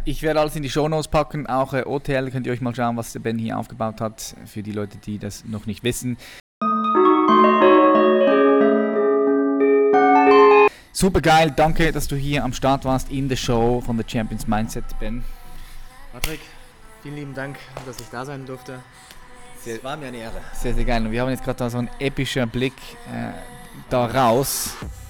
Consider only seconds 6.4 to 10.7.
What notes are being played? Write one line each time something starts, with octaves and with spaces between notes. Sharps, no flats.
A3 D#6
D#6
D#4 F#4
C#6
A3 C6
D#5
D#4 F#4 C#5
C#5
A3 D#5
C#5
C#4 G#4 D#5
A3 E5
C#4 G#4
C#4
G#4
C#4 F#5
A5
G#4 C6
A5
G#5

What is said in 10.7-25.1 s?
Super geil. Danke, dass du hier am Start warst in der Show von The Champions Mindset, Ben. Patrick, vielen lieben Dank, dass ich da sein durfte. Es war mir eine Ehre. Sehr, sehr geil. Und wir haben jetzt gerade da so einen epischen Blick äh, da raus.